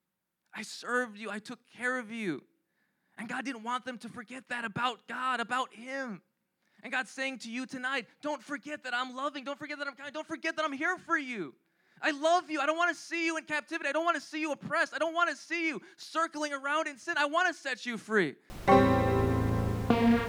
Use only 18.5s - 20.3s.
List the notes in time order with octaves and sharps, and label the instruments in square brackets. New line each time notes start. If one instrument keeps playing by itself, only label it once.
[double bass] A1 E2 [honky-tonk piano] G3 C4 [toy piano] C#5 G5 C#6
[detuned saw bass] A#3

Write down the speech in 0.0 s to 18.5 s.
I served you, I took care of you. And God didn't want them to forget that about God, about Him. And God's saying to you tonight, don't forget that I'm loving. Don't forget that I'm kind. Don't forget that I'm here for you. I love you. I don't want to see you in captivity. I don't want to see you oppressed. I don't want to see you circling around in sin. I want to set you free.